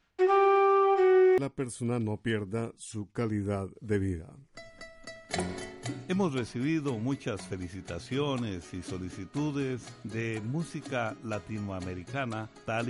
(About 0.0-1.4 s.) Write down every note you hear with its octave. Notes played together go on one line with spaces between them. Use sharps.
F#4
G4
F#4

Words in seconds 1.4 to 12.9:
la persona no pierda su calidad de vida. Hemos recibido muchas felicitaciones y solicitudes de música latinoamericana, tal